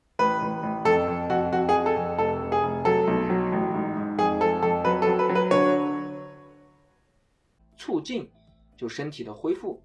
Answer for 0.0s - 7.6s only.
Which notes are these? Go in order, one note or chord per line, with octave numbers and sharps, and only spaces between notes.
A1 B4
A1
A1
F2 A4
F2
F2 F#4
F2 F#4
G#4
F2
A4
F2
F1 A4
F1
G#4
F1
F#3 A4
B1
F#3
A1
G#2
G#2
F2 G#4
F3 A4
F2 A4
F#3 B4
A4
F#3
B4
F#3
B4
D3 C#5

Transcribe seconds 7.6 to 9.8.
促进就身体的恢复。